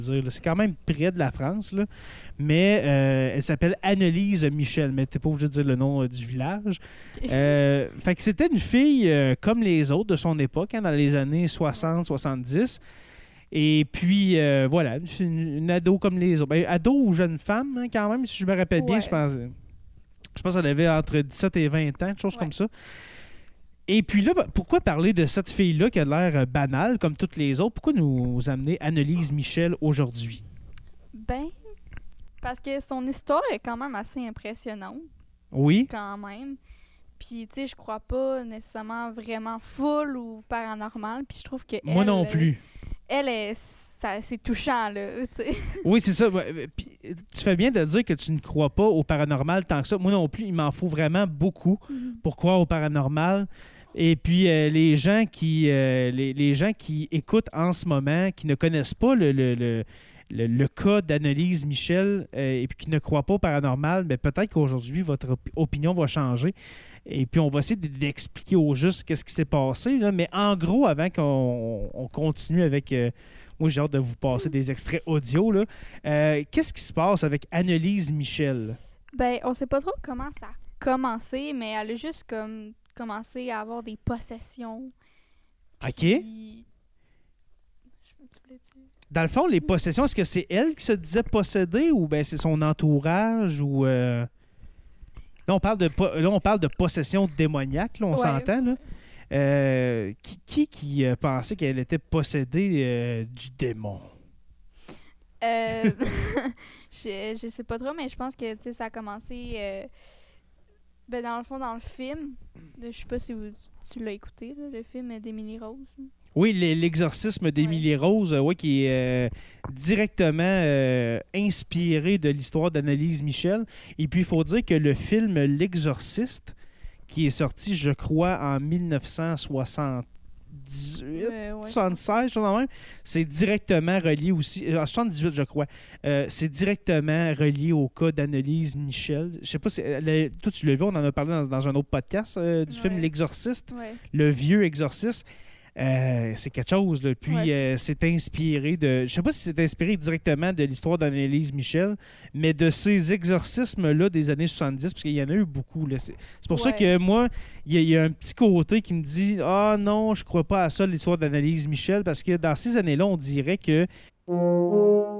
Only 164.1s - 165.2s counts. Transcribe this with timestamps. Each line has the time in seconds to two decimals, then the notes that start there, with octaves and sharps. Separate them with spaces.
164.29 F3
164.70 G#3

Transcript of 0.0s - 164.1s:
dire. là. C'est quand même près de la France. Là. Mais euh, elle s'appelle Annelise Michel. Mais t'es pas obligé de dire le nom euh, du village. Fait que c'était une fille comme les autres de son époque, hein, dans les années 60-70. Et puis, voilà, une, une ado comme les autres. Ben, ado ou jeune femme, hein, quand même, si je me rappelle bien, je pense. Je pense qu'elle avait entre 17 et 20 ans, quelque chose Ouais. comme ça. Et puis là, pourquoi parler de cette fille-là qui a l'air euh, banale comme toutes les autres? Pourquoi nous amener Annelise Michel aujourd'hui? Ben, parce que son histoire est quand même assez impressionnante, Oui? quand même. Puis, tu sais, je crois pas nécessairement vraiment full ou paranormal. Puis, je trouve que. Moi elle, non plus. Elle, est, c'est touchant, là. Oui, c'est ça. Euh, puis, tu fais bien de dire que tu ne crois pas au paranormal tant que ça. Moi non plus, il m'en faut vraiment beaucoup pour croire au paranormal. Et puis euh, les gens qui euh, les, gens qui écoutent en ce moment, qui ne connaissent pas le, le, le, le- le cas d'Annelise Michel euh, et puis qui ne croient pas au paranormal, ben, peut-être qu'aujourd'hui votre op- opinion va changer. Et puis on va essayer d'expliquer au juste qu'est-ce qui s'est passé. Mais en gros, avant qu'on on continue avec moi j'ai hâte de vous passer des extraits audio. qu'est-ce qui se passe avec Annelise Michel? Ben, on sait pas trop comment ça a commencé, mais elle a juste comme commencé à avoir des possessions. OK? Puis- souviens-tu? Dans le fond, les possessions, est-ce que c'est elle qui se disait possédée ou ben c'est son entourage ou euh, là on parle de po- là on parle de possession démoniaque, là, on Ouais. s'entend là. Euh, qui qui, qui, euh, pensait qu'elle était possédée euh, du démon? Je, je sais pas trop, mais je pense que tu sais, ça a commencé ben, dans le fond dans le film. Je sais pas si vous, tu l'as écouté, là, le film d'Emily Rose. Oui, l'e- l'exorcisme d'Émilie Rose, euh, ouais, qui est euh, directement euh, inspiré de l'histoire d'Annelise Michel. Et puis, il faut dire que le film L'Exorciste, qui est sorti, je crois, en 1978, Euh, ouais. 76, chose dans le même, c'est directement relié aussi, euh, en 78, je crois, euh, c'est directement relié au cas d'Annelise Michel. Je sais pas si, toi, tu l'as vu, on en a parlé dans, dans un autre podcast euh, du film. L'Exorciste Ouais. le vieux exorciste. Euh, c'est quelque chose. là. Puis Ouais, euh, c'est inspiré de. Je sais pas si c'est inspiré directement de l'histoire d'Annelise Michel, mais de ces exorcismes-là des années 70, parce qu'il y en a eu beaucoup. C'est pour ça que moi, il y, a- il y a un petit côté qui me dit Ah non, je crois pas à ça, l'histoire d'Annelise Michel, parce que dans ces années-là, on dirait que.